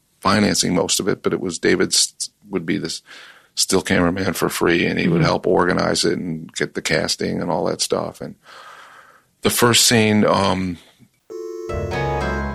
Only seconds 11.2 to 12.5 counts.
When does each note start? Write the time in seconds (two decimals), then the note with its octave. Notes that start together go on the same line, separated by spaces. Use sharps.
11.30 F4 F#4 A4
11.69 E2 G2 A#2 C#3 G#3 E5
11.91 C#2 F#3 B3 A#4 C#5 D#5 G#5
12.21 B2 F#3 G#3 E4 C5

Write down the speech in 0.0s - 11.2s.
financing most of it, but it was David's would be this still cameraman for free, and he would help organize it and get the casting and all that stuff. And the first scene, um,